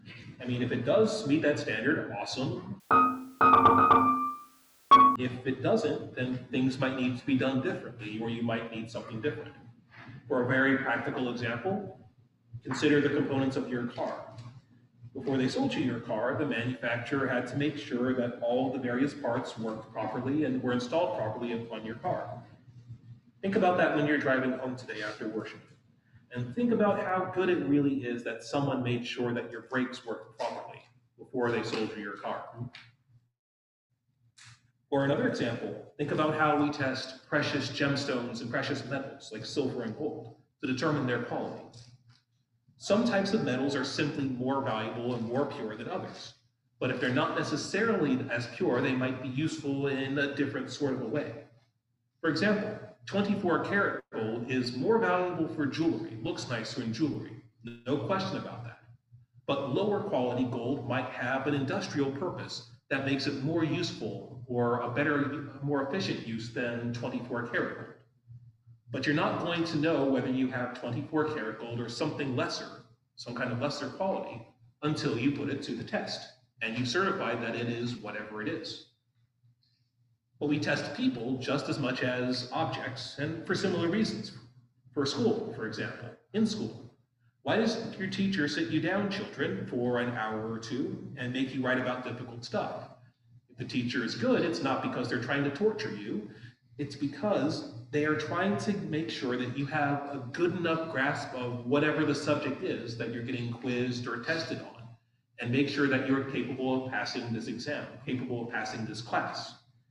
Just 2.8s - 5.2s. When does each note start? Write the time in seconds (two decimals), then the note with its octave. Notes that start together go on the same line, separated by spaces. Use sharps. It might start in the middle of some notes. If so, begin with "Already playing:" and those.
2.91 D#6
3.41 D#6
3.53 D6
3.65 D6
3.78 D#6
3.91 D6
4.91 C#6